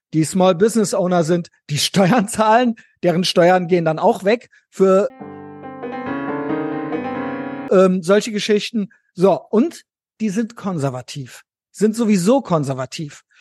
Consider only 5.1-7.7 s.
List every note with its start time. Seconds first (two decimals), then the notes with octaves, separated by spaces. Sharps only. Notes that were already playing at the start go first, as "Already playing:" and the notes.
Already playing: C4
5.20 G2 D3
5.63 C4
5.83 B3
5.92 C4
6.06 D2 C#3 E3 C#4
6.28 D3 D4
6.49 D#3 D#4
6.72 C4
6.92 G2 D#3 B3
7.04 C4
7.14 C#3 C#4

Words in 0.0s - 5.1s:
die Small Business Owner sind, die Steuern zahlen, deren Steuern gehen dann auch weg für